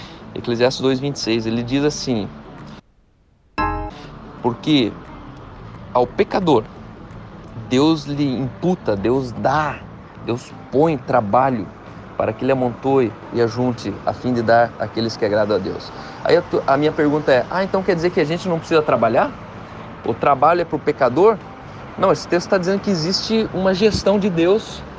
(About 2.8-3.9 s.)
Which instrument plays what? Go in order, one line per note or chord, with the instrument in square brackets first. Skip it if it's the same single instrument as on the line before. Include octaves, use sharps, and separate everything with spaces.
[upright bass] F1 A2 [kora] D#4 G#4 [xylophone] A5 E6 G#6 [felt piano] C6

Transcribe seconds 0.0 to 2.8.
Eclesiastes 2:26, ele diz assim: